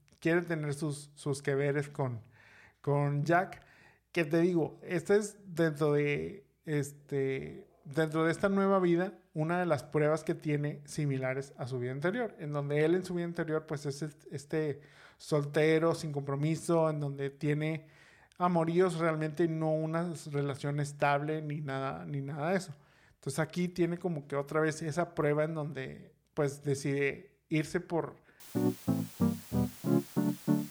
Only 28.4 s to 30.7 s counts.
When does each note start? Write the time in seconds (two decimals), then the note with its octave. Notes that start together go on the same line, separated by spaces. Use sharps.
28.55 A#2 F#3 B3 D4 F#4
28.88 A2 E3 A3 C4
29.20 G2 E3 G3 A#3
29.52 E2 B2 G3 B3
29.84 C3 E3 G#3 C#4 F4
30.17 C#3 F#3 A3 D4
30.48 D3 F#3 A3 D4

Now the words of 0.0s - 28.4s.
quiere tener sus, sus que veres con, con Jack. Que te digo, esta es dentro de este dentro de esta nueva vida, una de las pruebas que tiene similares a su vida anterior, en donde él en su vida anterior, pues es este soltero, sin compromiso, en donde tiene amoríos realmente no una relación estable ni nada, ni nada de eso. Entonces aquí tiene como que otra vez esa prueba en donde pues decide irse por